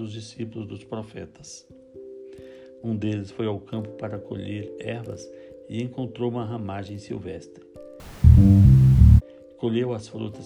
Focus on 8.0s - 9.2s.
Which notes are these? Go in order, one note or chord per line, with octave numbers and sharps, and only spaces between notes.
D#1
G2
C2
D1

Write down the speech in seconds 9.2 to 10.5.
Colheu as frutas